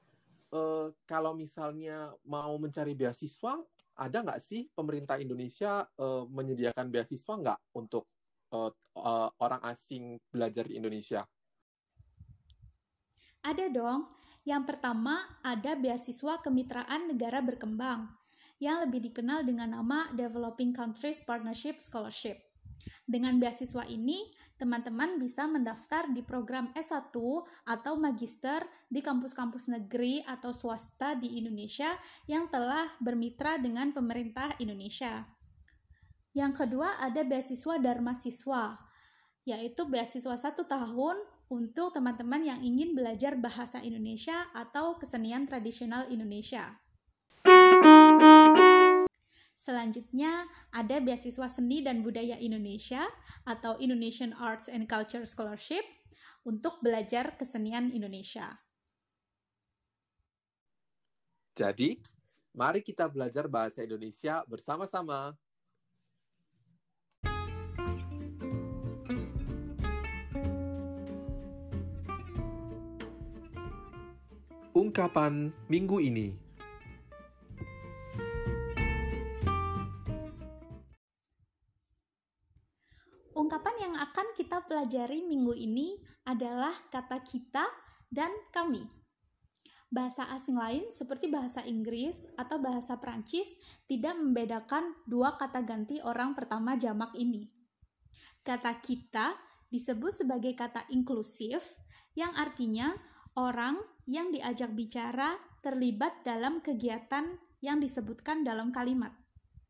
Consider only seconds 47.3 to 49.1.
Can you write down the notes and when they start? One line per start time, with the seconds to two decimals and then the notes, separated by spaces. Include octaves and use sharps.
47.46 F#4
47.83 D#4
48.20 D#4
48.57 F#4